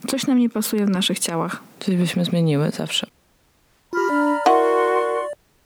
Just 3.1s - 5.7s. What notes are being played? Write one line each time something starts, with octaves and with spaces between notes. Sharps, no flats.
F4 G4 A#5 B5 F6
D4 D5
E4 F#4 A#4 D#5 F#5 C6 C#6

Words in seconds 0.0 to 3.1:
Coś nam nie pasuje w naszych ciałach. Coś byśmy zmieniły zawsze.